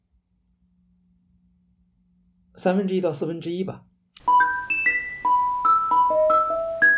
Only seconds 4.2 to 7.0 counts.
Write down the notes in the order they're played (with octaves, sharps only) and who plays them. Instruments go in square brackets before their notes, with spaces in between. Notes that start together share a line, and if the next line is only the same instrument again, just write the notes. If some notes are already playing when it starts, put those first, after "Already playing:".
[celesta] B5
G6
E7
B6
B5
E6
B5
D#5
E6
E5
G#6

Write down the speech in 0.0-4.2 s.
三分之一到四分之一吧，